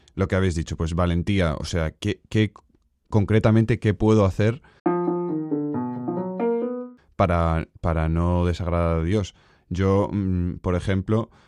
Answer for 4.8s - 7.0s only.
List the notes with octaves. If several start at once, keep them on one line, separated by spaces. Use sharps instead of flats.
F3
F3
D#3
D3
B2
B2
F3
F#3
A#3
B3